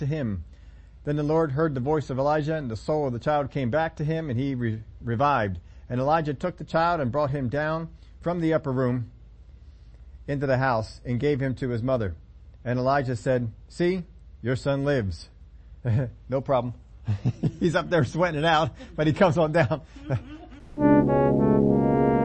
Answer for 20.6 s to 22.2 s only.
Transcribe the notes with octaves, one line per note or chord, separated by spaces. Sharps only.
C#2 B2 G#3 D4
C#4
A3
A#3